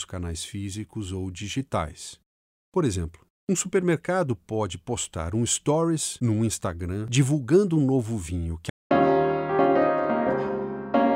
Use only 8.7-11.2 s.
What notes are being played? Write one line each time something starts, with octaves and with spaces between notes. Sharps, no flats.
D#2 D#3 G3 C#4 F4
G4
C#4 F4
C4 D#4
A#3
C#2 C#3 G3 C4
A#3 C#4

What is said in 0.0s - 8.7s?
canais físicos ou digitais. Por exemplo, um supermercado pode postar um stories no Instagram divulgando um novo vinho que